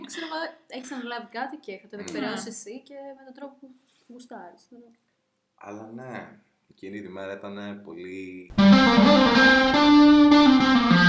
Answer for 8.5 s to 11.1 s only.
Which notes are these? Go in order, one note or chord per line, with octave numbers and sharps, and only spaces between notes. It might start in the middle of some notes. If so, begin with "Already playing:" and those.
G3
C4
A#3
G3
D4
C4
A#3
C4
D4
D4
C4
C4
A#3
F3